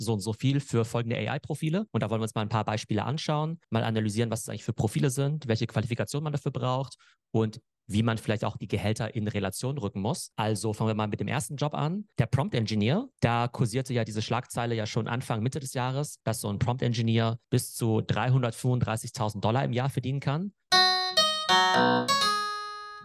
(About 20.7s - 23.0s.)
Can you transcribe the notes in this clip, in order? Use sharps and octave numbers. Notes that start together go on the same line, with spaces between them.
F#4
D#5
F#3
B1
C#5
G#4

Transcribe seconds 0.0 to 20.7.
so und so viel für folgende AI-Profile. Und da wollen wir uns mal ein paar Beispiele anschauen, mal analysieren, was es eigentlich für Profile sind, welche Qualifikation man dafür braucht und wie man vielleicht auch die Gehälter in Relation rücken muss. Also fangen wir mal mit dem ersten Job an. Der Prompt Engineer, da kursierte ja diese Schlagzeile ja schon Anfang, Mitte des Jahres, dass so ein Prompt Engineer bis zu 335.000 Dollar im Jahr verdienen kann